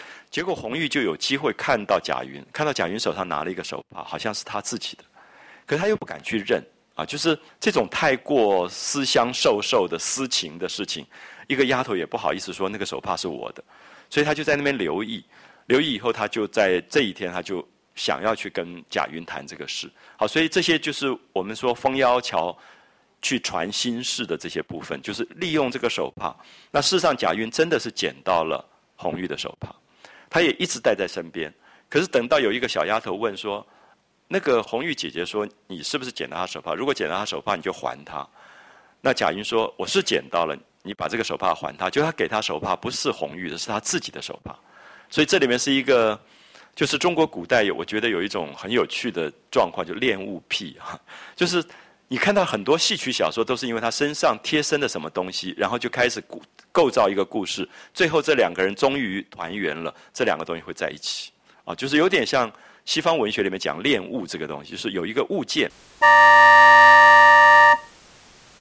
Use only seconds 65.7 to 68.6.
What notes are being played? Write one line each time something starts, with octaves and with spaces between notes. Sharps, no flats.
D5 A#5